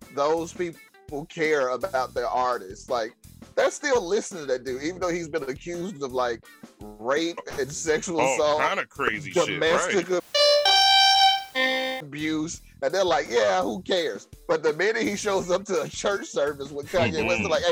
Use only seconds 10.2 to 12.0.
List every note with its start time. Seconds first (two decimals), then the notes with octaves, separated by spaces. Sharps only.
10.35 D5
10.66 G5
11.55 C4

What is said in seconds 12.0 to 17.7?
abuse, and they're like, "Yeah, who cares?" But the minute he shows up to a church service with Kanye West, they're like, mm-hmm.